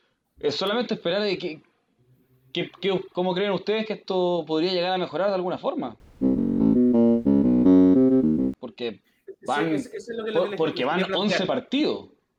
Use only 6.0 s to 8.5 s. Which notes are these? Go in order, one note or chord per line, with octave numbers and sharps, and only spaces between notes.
C2
F#1
A1
B2
A#2
C#2
B1
F#2
C3
C3
D#2
C2